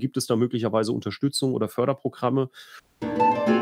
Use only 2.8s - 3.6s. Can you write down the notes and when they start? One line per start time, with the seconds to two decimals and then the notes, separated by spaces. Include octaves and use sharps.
3.02 D#2 D#3 D4
3.16 B3 A5
3.31 C5 D5
3.46 C4 F4 F#4 G#4 F5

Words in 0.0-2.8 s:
gibt es da möglicherweise Unterstützung oder Förderprogramme?